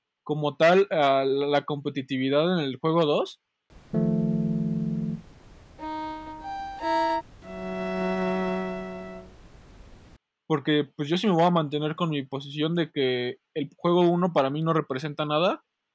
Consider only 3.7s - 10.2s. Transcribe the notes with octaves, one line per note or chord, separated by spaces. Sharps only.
D#3 F3 A3
D#4
G5
E4 A#5
F#3 E5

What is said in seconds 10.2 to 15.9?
porque pues yo sí me voy a mantener con mi posición de que el juego 1 para mí no representa nada,